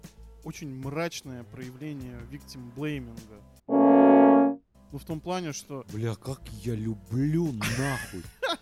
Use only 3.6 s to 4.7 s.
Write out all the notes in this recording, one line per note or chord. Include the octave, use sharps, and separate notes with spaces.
B2 F#3 A3 A#3 C#4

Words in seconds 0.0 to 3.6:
очень мрачное проявление victim блейминга.